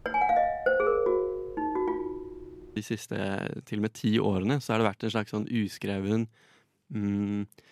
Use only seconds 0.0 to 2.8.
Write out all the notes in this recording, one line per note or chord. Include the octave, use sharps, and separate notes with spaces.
C#5
G#5
F#5
F5
D#5
C5
G#4
A#4
F#4
D#4
F#4
F4